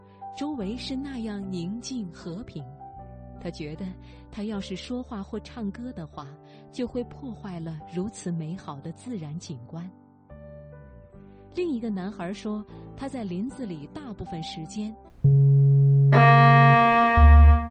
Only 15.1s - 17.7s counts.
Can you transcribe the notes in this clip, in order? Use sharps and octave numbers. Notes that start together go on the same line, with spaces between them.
C#3
A#3
D2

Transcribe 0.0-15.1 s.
周围是那样宁静和平。”他觉得，他要是说话或唱歌的话，就会破坏了如此美好的自然景观。另一个男孩说，他在林子里大部分时间